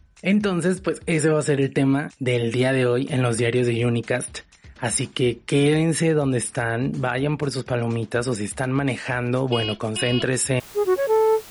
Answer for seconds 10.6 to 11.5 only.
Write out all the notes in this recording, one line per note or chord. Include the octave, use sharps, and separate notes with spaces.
G#4
F#4
C#5
A4